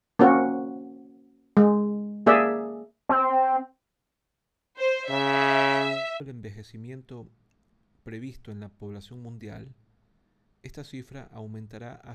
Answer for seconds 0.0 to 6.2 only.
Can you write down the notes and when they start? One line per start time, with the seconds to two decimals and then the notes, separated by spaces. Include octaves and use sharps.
0.19 A#3 C4 C#4 F#4
1.57 G#3
2.26 A#3 G#4 D5 E5
3.09 C4
4.78 C5
5.09 C#3 E5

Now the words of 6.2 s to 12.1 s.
el envejecimiento previsto en la población mundial, esta cifra aumentará a